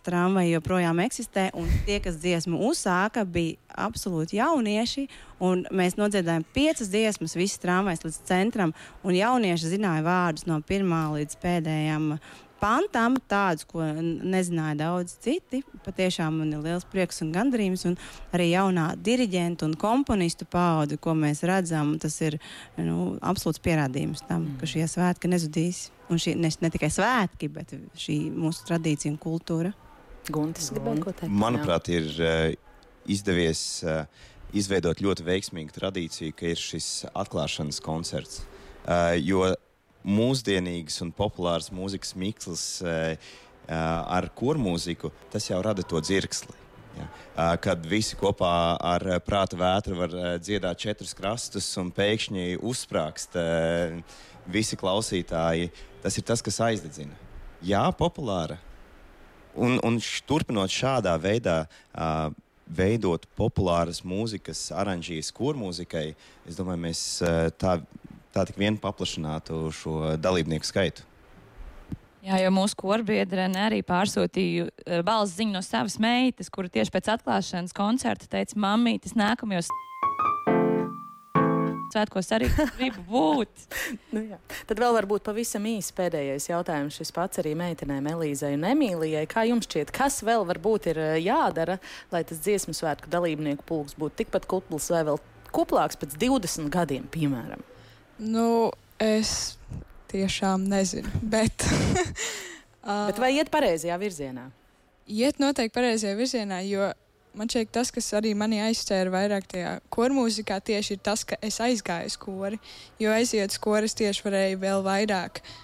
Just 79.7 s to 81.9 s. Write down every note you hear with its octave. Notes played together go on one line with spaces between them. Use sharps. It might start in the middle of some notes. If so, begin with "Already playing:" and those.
Already playing: C6
C#6
D#6
D6
D3 F3 A3 C4
E3 A3 C4 C#6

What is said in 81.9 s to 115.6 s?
svētkos arī gribu būt. nu, jā. Tad vēl varbūt pavisam īsi pēdējais jautājums. Šis pats arī meitenēm Elīzai un Emīlijai. Kā jums šķiet, kas vēl varbūt ir jādara, lai tas dziesmu svētku dalībnieku pulks būtu tikpat kupls vai vēl kuplāks pēc 20 gadiem, piemēram? Nu, es tiešām nezinu, bet. Bet vai iet pareizajā virzienā? Iet noteikti pareizajā virzienā, jo man šķiet, tas, kas arī mani aizķēra vairāk tajā kormūzikā, tieši ir tas, ka es aizgāju uz kori. Jo aiziet uz kori, es tieši varēju vēl vairāk,